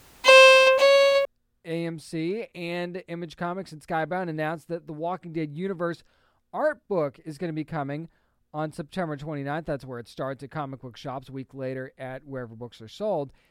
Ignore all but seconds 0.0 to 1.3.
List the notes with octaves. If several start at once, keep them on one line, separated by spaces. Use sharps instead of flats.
C5
C#5